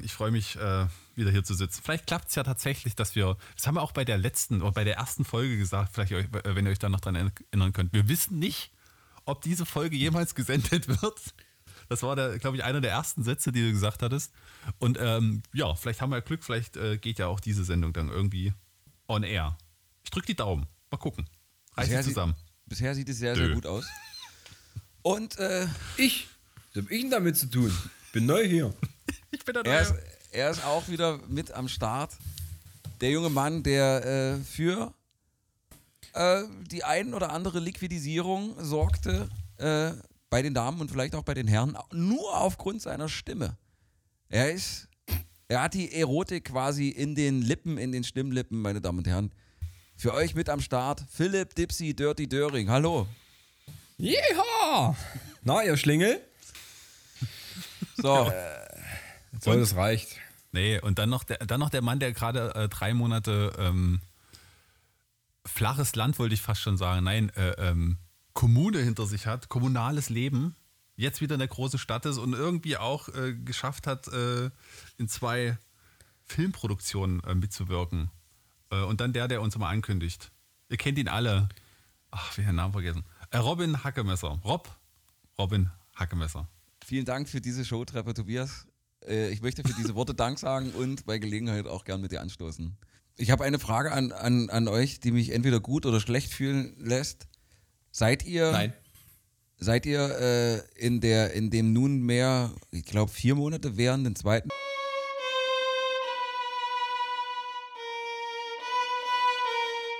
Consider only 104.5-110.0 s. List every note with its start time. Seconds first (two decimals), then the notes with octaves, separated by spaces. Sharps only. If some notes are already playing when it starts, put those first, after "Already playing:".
Already playing: C#5
105.19 C5
106.04 B4
107.76 A#4
108.61 B4
109.05 B4
109.47 A#4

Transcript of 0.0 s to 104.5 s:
Ich freue mich, äh, wieder hier zu sitzen. Vielleicht klappt es ja tatsächlich, dass wir, das haben wir auch bei der letzten oder bei der ersten Folge gesagt, vielleicht, wenn ihr euch da noch dran erinnern könnt. Wir wissen nicht, ob diese Folge jemals gesendet wird. Das war, glaube ich, einer der ersten Sätze, die du gesagt hattest. Und ähm, ja, vielleicht haben wir Glück, vielleicht äh, geht ja auch diese Sendung dann irgendwie on air. Ich drücke die Daumen. Mal gucken. Reiß sie zusammen. Sieht, bisher sieht es sehr, Dö. sehr gut aus. Und äh, ich, was habe ich denn damit zu tun? Bin neu hier. ich bin der Neue. Er ist, er ist auch wieder mit am Start. Der junge Mann, der äh, für äh, die ein oder andere Liquidisierung sorgte äh, bei den Damen und vielleicht auch bei den Herren, nur aufgrund seiner Stimme. Er ist, er hat die Erotik quasi in den Lippen, in den Stimmlippen, meine Damen und Herren. Für euch mit am Start, Philipp Dipsy Dirty Döring. Hallo. Jeha! Na, ihr Schlingel? So. so, das reicht. Nee, und dann noch der, dann noch der Mann, der gerade äh, drei Monate ähm, flaches Land, wollte ich fast schon sagen. Nein, äh, ähm, Kommune hinter sich hat, kommunales Leben, jetzt wieder in der großen Stadt ist und irgendwie auch äh, geschafft hat, äh, in zwei Filmproduktionen äh, mitzuwirken. Äh, und dann der, der uns immer ankündigt. Ihr kennt ihn alle. Ach, wir haben den Namen vergessen. Äh, Robin Hackemesser. Rob Robin Hackemesser. Vielen Dank für diese Showtreffer, Tobias. Äh, ich möchte für diese Worte Dank sagen und bei Gelegenheit auch gern mit dir anstoßen. Ich habe eine Frage an, an, an euch, die mich entweder gut oder schlecht fühlen lässt. Seid ihr. Nein. Seid ihr äh, in, der, in dem nunmehr, ich glaube, vier Monate während dem zweiten